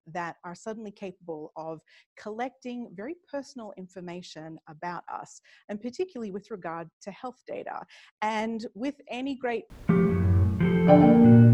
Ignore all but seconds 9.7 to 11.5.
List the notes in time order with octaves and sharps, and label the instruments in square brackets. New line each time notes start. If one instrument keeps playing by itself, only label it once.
[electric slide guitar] F3 A3 G4
F#2 A2
F3 G4 A4
[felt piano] D3 D5 G5
A#3
[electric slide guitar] A#2 F#4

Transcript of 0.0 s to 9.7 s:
that are suddenly capable of collecting very personal information about us, and particularly with regard to health data. And with any great